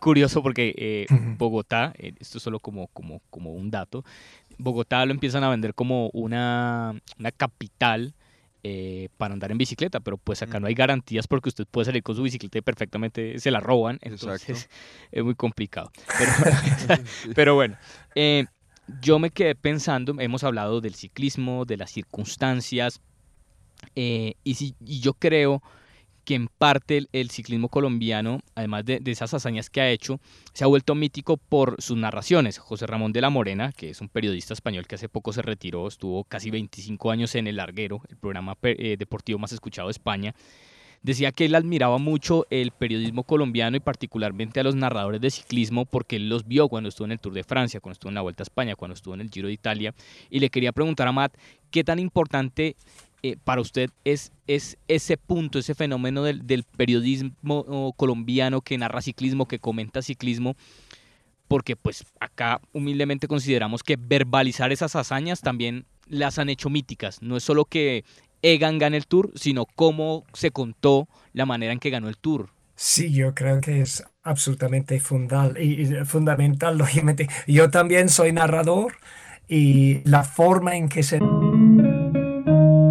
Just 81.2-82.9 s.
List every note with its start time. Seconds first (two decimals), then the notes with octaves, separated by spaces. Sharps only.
81.21 D#2 C#3 E3 G#3
81.42 G#3
81.53 A3
81.79 D4
81.84 C#4
82.15 C#4
82.46 D#2 D#3 D#4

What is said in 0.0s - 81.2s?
curioso porque Bogotá, esto es solo como, como, como un dato, Bogotá lo empiezan a vender como una, capital eh, para andar en bicicleta, pero pues acá no hay garantías porque usted puede salir con su bicicleta y perfectamente se la roban, entonces es muy complicado. Pero, bueno, eh, yo me quedé pensando, hemos hablado del ciclismo, de las circunstancias, eh, y, si, y yo creo que en parte el, ciclismo colombiano, además de, esas hazañas que ha hecho, se ha vuelto mítico por sus narraciones. José Ramón de la Morena, que es un periodista español que hace poco se retiró, estuvo casi 25 años en El Larguero, el programa eh, deportivo más escuchado de España, decía que él admiraba mucho el periodismo colombiano y particularmente a los narradores de ciclismo porque él los vio cuando estuvo en el Tour de Francia, cuando estuvo en la Vuelta a España, cuando estuvo en el Giro de Italia y le quería preguntar a Matt qué tan importante eh, para usted es, es ese punto, ese fenómeno del, del periodismo colombiano que narra ciclismo, que comenta ciclismo, porque pues acá humildemente consideramos que verbalizar esas hazañas también las han hecho míticas. No es solo que Egan gane el Tour, sino cómo se contó la manera en que ganó el Tour. Sí, yo creo que es absolutamente fundamental, y fundamental, lógicamente. Yo también soy narrador y la forma en que se